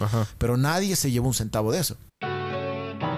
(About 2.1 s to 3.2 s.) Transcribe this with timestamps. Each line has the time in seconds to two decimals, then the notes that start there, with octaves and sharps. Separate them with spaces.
2.22 G2 C#3 A3 F#4
2.50 C#4 C#5
2.75 D7
3.01 E2 C3 D#3 F#3 B5